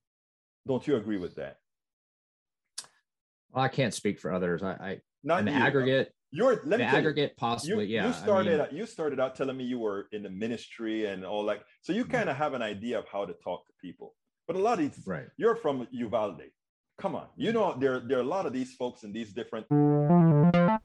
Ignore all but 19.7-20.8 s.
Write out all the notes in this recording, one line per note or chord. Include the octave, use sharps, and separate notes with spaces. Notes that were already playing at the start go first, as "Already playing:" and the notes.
Already playing: D3
F3
E3
D3
F3
F3
A3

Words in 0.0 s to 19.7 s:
Don't you agree with that well, I can't speak for others. I, I not in the you. aggregate. You're let the aggregate, you, possibly. You, yeah. You started. I mean, you started out telling me you were in the ministry and all like. So you mm-hmm. kind of have an idea of how to talk to people. But a lot of these, right? You're from Uvalde. Come on, you know there there are a lot of these folks in these different